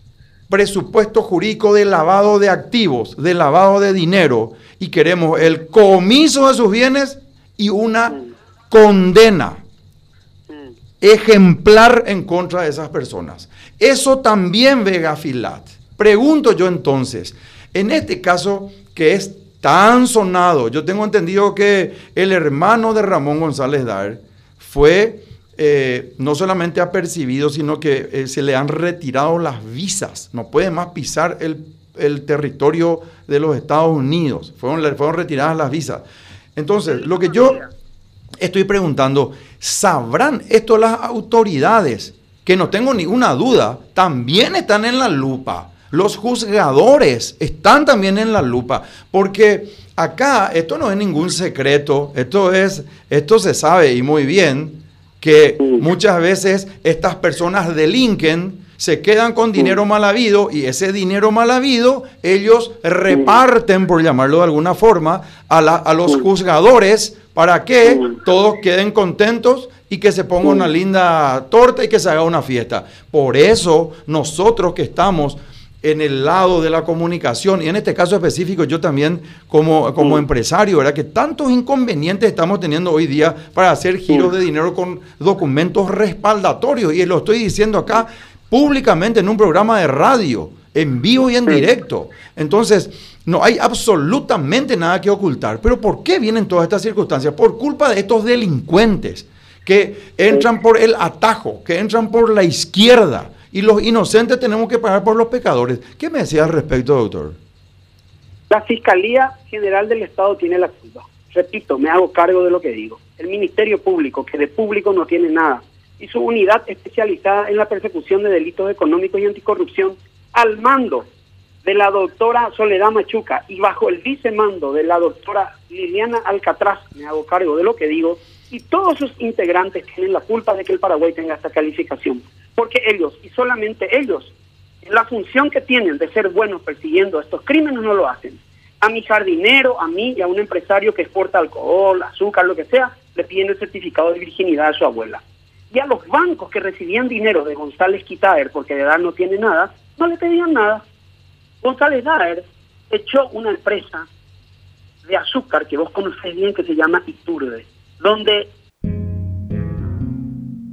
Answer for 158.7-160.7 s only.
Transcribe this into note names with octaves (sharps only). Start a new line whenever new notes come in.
B1 F#2 F3 G#3
D2 G#2 E3
B1 F#2
C3 F#3 A#3 C4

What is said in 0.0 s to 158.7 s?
presupuesto jurídico de lavado de activos, de lavado de dinero, y queremos el comiso de sus bienes y una condena ejemplar en contra de esas personas. Eso también ve Gafilat. Pregunto yo entonces, en este caso que es tan sonado, yo tengo entendido que el hermano de Ramón González Dar fue eh, no solamente apercibido, sino que eh, se le han retirado las visas, no puede más pisar el, territorio de los Estados Unidos, fueron, fueron retiradas las visas. Entonces, lo que yo estoy preguntando, ¿sabrán esto las autoridades? Que no tengo ninguna duda, también están en la lupa. Los juzgadores están también en la lupa, porque acá esto no es ningún secreto, esto es esto se sabe y muy bien que muchas veces estas personas delinquen, se quedan con dinero mal habido y ese dinero mal habido ellos reparten, por llamarlo de alguna forma, a, a los juzgadores para que todos queden contentos y que se ponga una linda torta y que se haga una fiesta. Por eso nosotros que estamos en el lado de la comunicación, y en este caso específico yo también como, como empresario, ¿verdad? Que tantos inconvenientes estamos teniendo hoy día para hacer giros de dinero con documentos respaldatorios, y lo estoy diciendo acá públicamente en un programa de radio, en vivo y en directo. Entonces, no hay absolutamente nada que ocultar. Pero ¿por qué vienen todas estas circunstancias? Por culpa de estos delincuentes que entran por el atajo, que entran por la izquierda. Y los inocentes tenemos que pagar por los pecadores. ¿Qué me decía al respecto, doctor? La Fiscalía General del Estado tiene la culpa. Repito, me hago cargo de lo que digo. El Ministerio Público, que de público no tiene nada, y su unidad especializada en la persecución de delitos económicos y anticorrupción, al mando de la doctora Soledad Machuca y bajo el vicemando de la doctora Liliana Alcatraz, me hago cargo de lo que digo, Y todos sus integrantes tienen la culpa de que el Paraguay tenga esta calificación. Porque ellos, y solamente ellos, la función que tienen de ser buenos persiguiendo estos crímenes no lo hacen. A mi jardinero, a mí y a un empresario que exporta alcohol, azúcar, lo que sea, le piden el certificado de virginidad a su abuela. Y a los bancos que recibían dinero de González Quitaer, porque de edad no tiene nada, no le pedían nada. González Daer echó una empresa de azúcar que vos conocés bien que se llama Iturbe, donde,